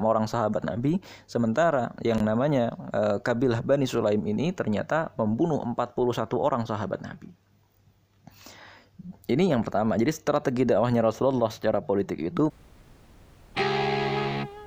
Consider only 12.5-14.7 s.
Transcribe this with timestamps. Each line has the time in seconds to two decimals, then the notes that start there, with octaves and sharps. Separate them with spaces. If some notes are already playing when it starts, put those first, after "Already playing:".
13.57 C#2 G4 G#4 G5